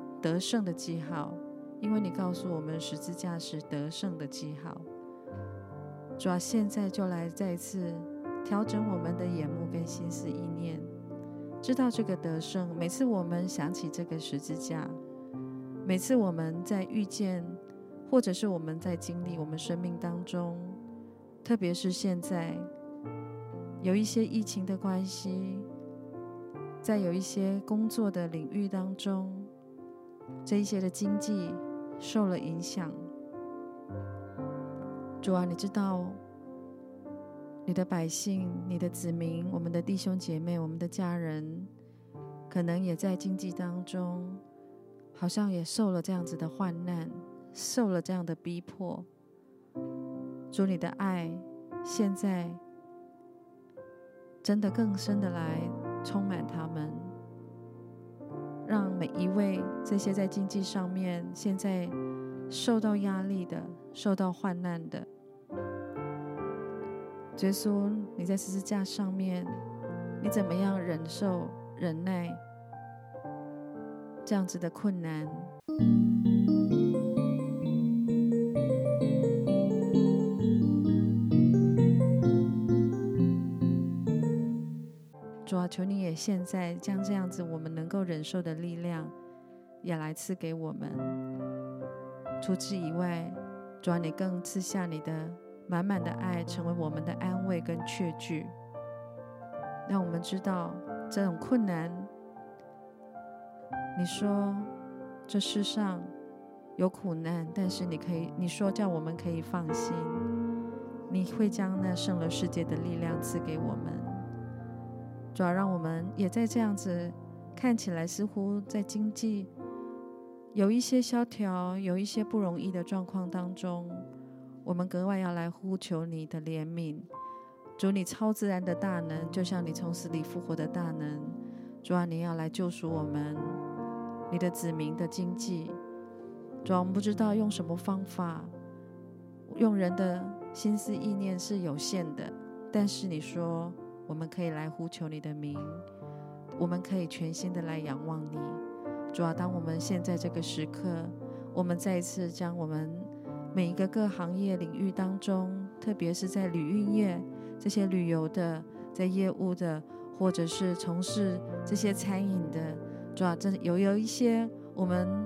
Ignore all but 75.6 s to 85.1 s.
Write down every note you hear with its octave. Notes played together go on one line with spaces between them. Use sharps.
D#4
A#2 G3 A#3 D4
A#2 G3 A#3
D#4
D3 A3 C4 F4
C5
D3 A3 C4 D5
C5
D#3 A#3
D#3 A#3 A#4
A#4
C3 D#3 A3 C4 D5
C5
D5
C3 D#3 A3 C4 C5
A#4
D#3 G3 C4 D5
A4
A#4
D#3 G3 C4 A4
A#4
A4
A2 G3 A#3 A4
D4
A2 G3 A#3 D#4
C3 F3 A#3 D#4
G4
C3 F3 A#3 A#4
C5
A#2 A3 C4 F4
A#2 A3 C4 F4
G4
A#2 F3 C4
A#2 F3 C4
D#3 A#3 A4
A#4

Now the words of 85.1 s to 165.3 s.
主啊，求你也现在将这样子我们能够忍受的力量也来赐给我们。除此以外，主啊，你更赐下你的。满满的爱成为我们的安慰跟确据，让我们知道这种困难。你说这世上有苦难，但是你可以，你说叫我们可以放心，你会将那胜了世界的力量赐给我们。主要让我们也在这样子看起来似乎在经济有一些萧条、有一些不容易的状况当中。我们格外要来呼求你的怜悯，主，你超自然的大能，就像你从死里复活的大能，主啊，你要来救赎我们，你的子民的经济，主要，我们不知道用什么方法，用人的心思意念是有限的，但是你说我们可以来呼求你的名，我们可以全心的来仰望你，主啊，当我们现在这个时刻，我们再一次将我们。每一个各行业领域当中，特别是在旅运业这些旅游的、在业务的，或者是从事这些餐饮的，主要真有有一些我们